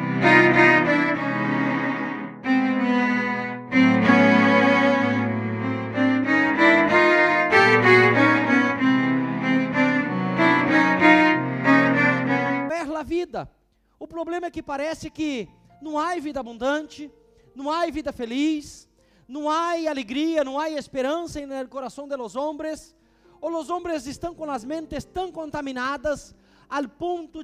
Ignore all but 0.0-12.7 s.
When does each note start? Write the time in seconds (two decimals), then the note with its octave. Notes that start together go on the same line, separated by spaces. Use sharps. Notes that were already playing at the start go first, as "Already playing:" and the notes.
Already playing: C3 E3 G3 B3
0.23 D#4 F4
0.54 D#4 F4
0.87 D4 E4
1.18 C3 E3 G#3 B3 C#4 D#4
2.45 B2 G#3 B3 C4
2.76 B3
3.71 A2 F#3 A3 C4
4.03 B3 C#4
4.98 A2 F#3 A#3
5.61 C4
5.93 C4 D4
6.25 D#3 G#3 B3 C#4 D#4
6.56 D4 E4
6.88 D#4 F4
7.51 A#2 G3 B3 G4 A4
7.83 F#4 G#4
8.15 C#4 D#4
8.47 B3 C#4
8.78 C3 E3 G#3 B3 C4
9.42 C4
9.73 C4 D4
10.05 C3 D#3 F#3 B3
10.37 D4 E4
10.68 C#4 D#4
11.00 D#4 F4
11.32 C3 F3 A#3
11.64 C#4 D#4
11.95 C4 D4
12.27 B3 C#4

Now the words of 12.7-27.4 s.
é a vida. O problema é que parece que não há vida abundante, não há vida feliz, não há alegria, não há esperança no coração de los hombres, ou os homens estão com as mentes tão contaminadas al ponto